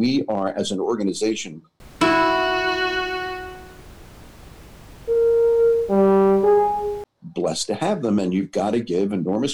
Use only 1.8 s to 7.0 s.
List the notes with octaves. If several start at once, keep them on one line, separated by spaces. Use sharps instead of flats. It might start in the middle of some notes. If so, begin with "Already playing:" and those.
E4 F#4
A#4
G3
G#4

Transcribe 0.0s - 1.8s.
we are, as an organization,